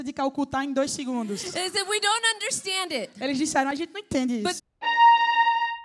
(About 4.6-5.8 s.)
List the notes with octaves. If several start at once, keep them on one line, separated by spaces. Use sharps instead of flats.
A#5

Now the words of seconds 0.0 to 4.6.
de Calcutá em dois segundos? They said, We don't understand it. Eles disseram: A gente não entende But isso.